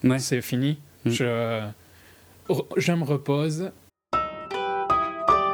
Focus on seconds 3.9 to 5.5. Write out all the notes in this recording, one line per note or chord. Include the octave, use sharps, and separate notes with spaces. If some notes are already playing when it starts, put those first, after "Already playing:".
D#4 E6
G4 B4
E4 D#6
G4 A#4 D5 D6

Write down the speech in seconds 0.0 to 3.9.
Ouais. C'est fini. Mm. Je, je me repose,